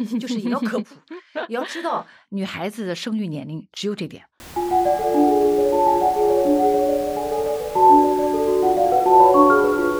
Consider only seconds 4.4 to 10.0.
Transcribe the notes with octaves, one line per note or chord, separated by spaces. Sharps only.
F4 G#5
F4 F#5
D5 F#5
A4 F#5
D4 G#5
G#4
G#4
C#5
F4 A5
F4 G#5
D5 F#5
G#4
C#5
D4
G#4 F#5
C#5
D5
D5
A4 G#5
A4 G#5
D5
B4
F#4 A5
D4
D5
D5
A4
F#4
F4 F#5
D5 F5
B4 F#5
F#4 A5
C#5 B5
D4 C#6
G#4 F6
B4
F4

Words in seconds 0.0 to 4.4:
就是也要科普，也要知道女孩子的生育年龄只有这点，